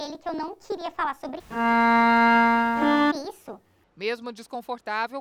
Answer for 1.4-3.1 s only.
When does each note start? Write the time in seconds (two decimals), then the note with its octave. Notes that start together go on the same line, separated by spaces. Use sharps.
1.55 A#3
2.79 D4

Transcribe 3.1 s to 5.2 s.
isso, mesmo desconfortável